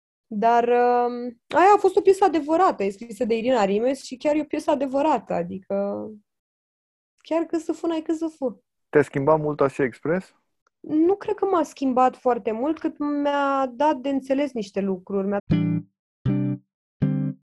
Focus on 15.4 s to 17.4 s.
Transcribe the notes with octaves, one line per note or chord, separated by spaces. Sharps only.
A2 E3 G3 D4
C3 G3 D4
D3 G3 C4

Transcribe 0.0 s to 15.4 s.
Dar uh, aia a fost o piesă adevărată, e scrisă de Irina Rimes și chiar e o piesă adevărată, adică chiar că să fă, n-ai că să fă. Te-a schimbat mult Asia Express? Nu cred că m-a schimbat foarte mult, cât mi-a dat de înțeles niște lucruri, mi-a